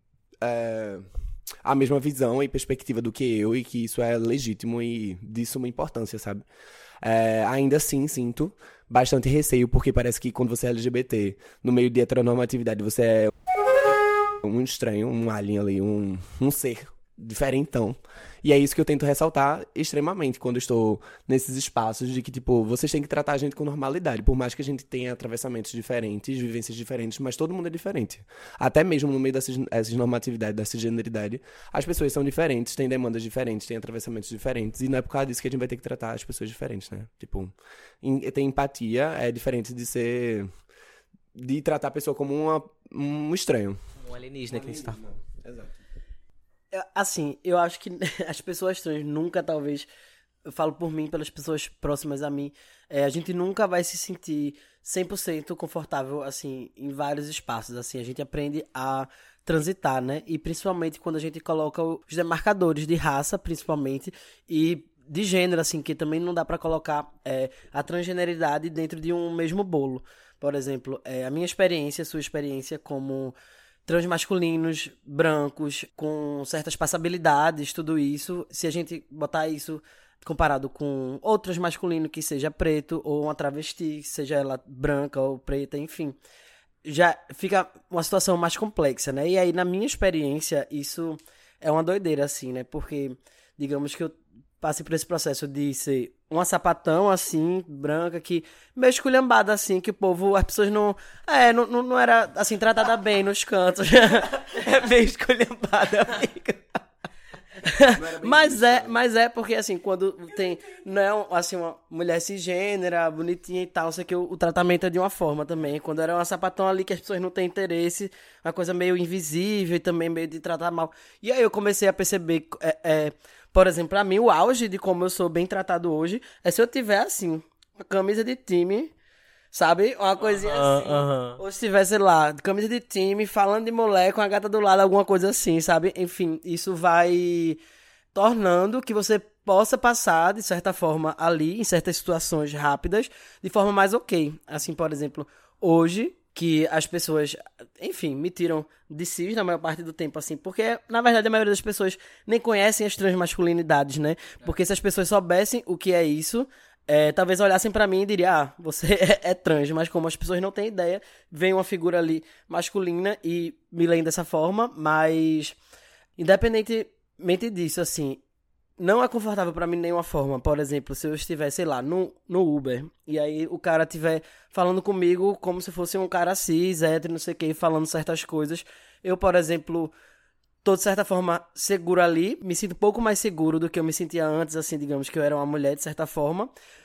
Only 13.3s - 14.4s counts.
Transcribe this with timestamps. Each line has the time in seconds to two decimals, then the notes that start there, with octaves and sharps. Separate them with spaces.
13.47 F#5
13.56 G#4
13.65 C5
13.74 C#5
13.83 G#4